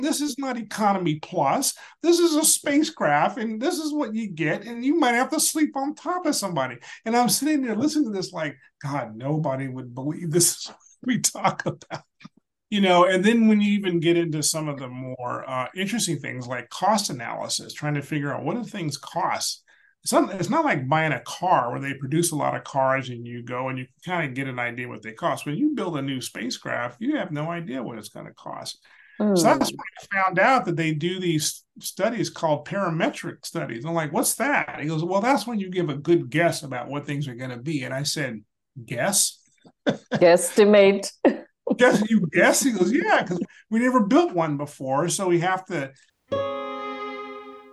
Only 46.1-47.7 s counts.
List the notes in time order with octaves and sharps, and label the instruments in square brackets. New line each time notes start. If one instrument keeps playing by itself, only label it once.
[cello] C4 G#4 [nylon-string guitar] C#5